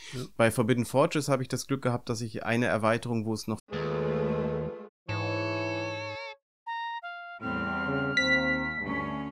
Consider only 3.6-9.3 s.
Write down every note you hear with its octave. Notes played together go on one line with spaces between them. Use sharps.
D#2 G#3 A3 F4 B4
G#2 E3 A4 C#5
A#5
F5
E2 A2 G3 C4 F6
C#3
D#2 C4 B6
D2 G2 C#4